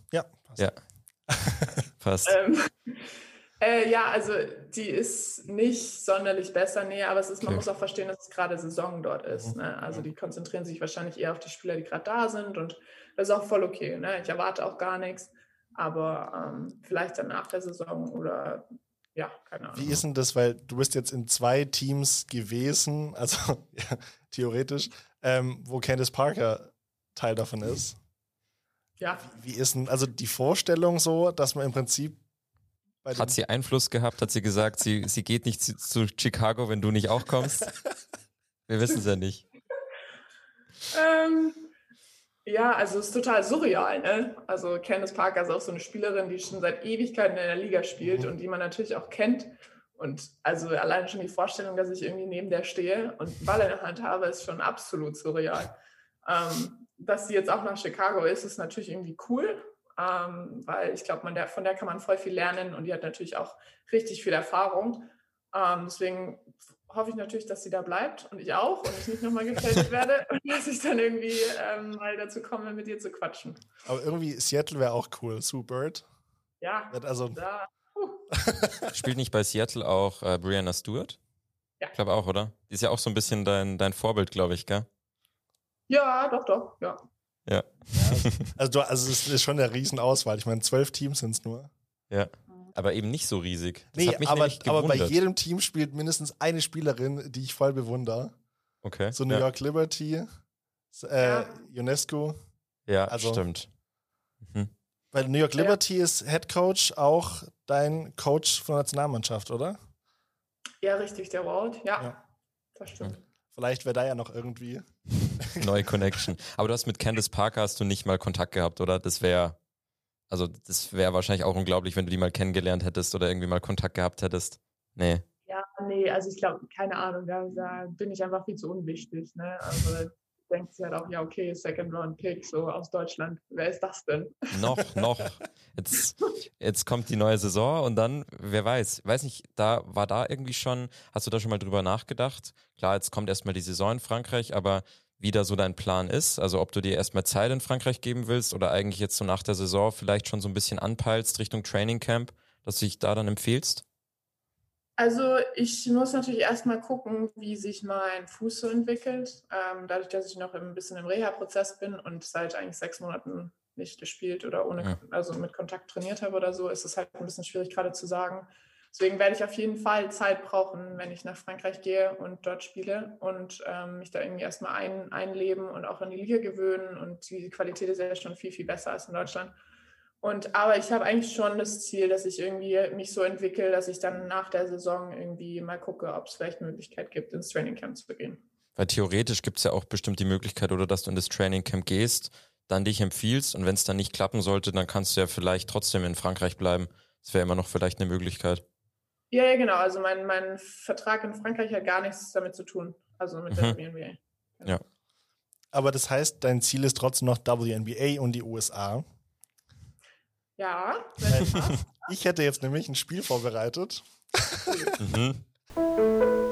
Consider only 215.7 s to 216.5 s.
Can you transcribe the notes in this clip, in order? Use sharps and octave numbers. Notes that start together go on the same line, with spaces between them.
E4
A3
B4